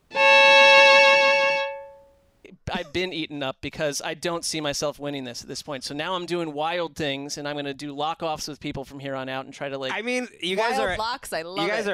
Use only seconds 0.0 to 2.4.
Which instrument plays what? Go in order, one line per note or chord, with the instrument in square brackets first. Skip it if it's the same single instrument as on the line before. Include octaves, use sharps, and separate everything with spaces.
[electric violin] C#5 A5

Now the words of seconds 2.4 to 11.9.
I've been eaten up because I don't see myself winning this at this point. So now I'm doing wild things, and I'm going to do lock offs with people from here on out and try to like. I mean, you guys Wild are locks. I love you guys it.